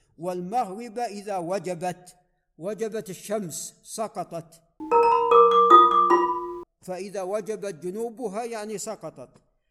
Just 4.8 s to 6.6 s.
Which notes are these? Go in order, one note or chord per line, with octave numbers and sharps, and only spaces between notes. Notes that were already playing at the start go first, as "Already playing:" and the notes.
Already playing: D#4
A#4 A#5
A#5
B5
A#4 D6
D6
F4 D#6
D6
F4 B5